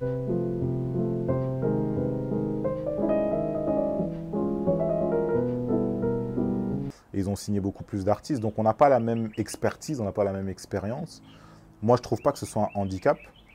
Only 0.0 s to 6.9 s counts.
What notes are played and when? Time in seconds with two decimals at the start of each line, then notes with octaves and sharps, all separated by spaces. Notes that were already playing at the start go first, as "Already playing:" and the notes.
Already playing: C3 B4
0.27 F3 A3
0.61 C3
0.94 F3 A3
1.28 C3 C5
1.62 D#3 G#3 A#4
1.96 C3 B4
2.31 D#3 G#3
2.64 D#3 C5
2.86 D5
2.98 G#3 C#4 E4
3.09 D#5
3.31 D#3 E5
3.55 D#5
3.66 G#3 C#4 E4 D#5
3.77 D5
3.99 E3
4.33 G#3 C#4 F4
4.66 E3 C#5
4.80 E5
4.89 D#5
5.00 G#3 C#4 F4
5.12 A#4
5.29 A#4
5.34 B2 B4
5.68 G3 B3 E4 A4
6.02 B2 A#4
6.36 G3 B3 E4
6.69 C#3